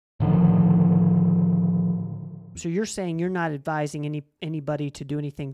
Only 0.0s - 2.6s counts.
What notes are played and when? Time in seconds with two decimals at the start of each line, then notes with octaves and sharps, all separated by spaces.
0.20 A2 D3 D#3 F3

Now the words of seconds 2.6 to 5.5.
so you're saying you're not advising any anybody to do anything